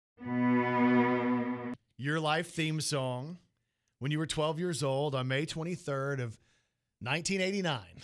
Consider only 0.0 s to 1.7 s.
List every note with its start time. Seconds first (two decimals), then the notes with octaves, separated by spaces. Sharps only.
0.23 B2 B3